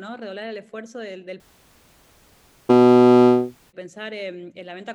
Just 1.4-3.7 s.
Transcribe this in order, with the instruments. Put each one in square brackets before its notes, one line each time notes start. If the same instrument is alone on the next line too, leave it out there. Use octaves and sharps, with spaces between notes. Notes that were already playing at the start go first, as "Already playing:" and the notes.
[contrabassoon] B2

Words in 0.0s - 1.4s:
¿no? Redoblar el esfuerzo del,